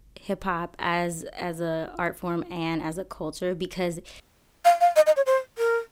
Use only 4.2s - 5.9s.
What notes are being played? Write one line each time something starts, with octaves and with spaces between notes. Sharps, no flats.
F5
F5
D#5
D#5
C#5
C5
A#4